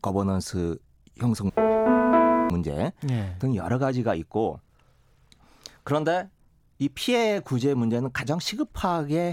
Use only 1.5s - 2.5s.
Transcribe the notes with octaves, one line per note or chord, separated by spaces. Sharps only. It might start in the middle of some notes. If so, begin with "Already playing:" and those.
A3
B3
E4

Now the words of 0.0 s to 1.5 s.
거버넌스 형성